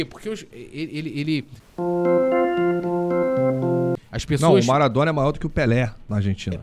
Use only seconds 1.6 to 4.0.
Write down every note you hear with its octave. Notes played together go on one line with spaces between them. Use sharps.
F3
C4
F4
F3
F3
C4
C3
F3